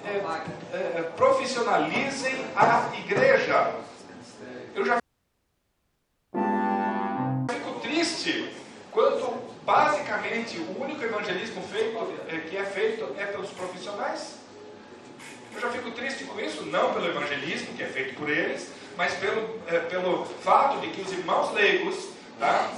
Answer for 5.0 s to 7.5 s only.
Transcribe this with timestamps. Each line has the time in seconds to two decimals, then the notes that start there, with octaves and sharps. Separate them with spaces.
6.35 G2 G#3 B3 C#4 F4 G4 A5
6.83 F#4 D5 E5
7.13 C3 C4 D#4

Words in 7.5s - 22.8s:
fico triste quando basicamente o único evangelismo feito, é, que é feito é pelos profissionais. Eu já fico triste com isso, não pelo evangelismo que é feito por eles, mas pelo, é, pelo fato de que os irmãos leigos tá,